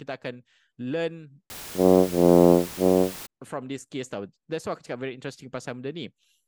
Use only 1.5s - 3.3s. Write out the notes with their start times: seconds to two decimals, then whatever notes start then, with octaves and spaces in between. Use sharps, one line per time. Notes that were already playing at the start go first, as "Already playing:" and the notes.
1.77 F#2
2.11 F2
2.80 F#2